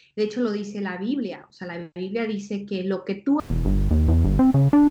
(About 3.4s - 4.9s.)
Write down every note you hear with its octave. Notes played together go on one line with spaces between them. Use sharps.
E1
G1
D#2
E2
G1
C4
C#3
D4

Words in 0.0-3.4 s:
de hecho lo dice la Biblia, o sea, la Biblia dice que lo que tú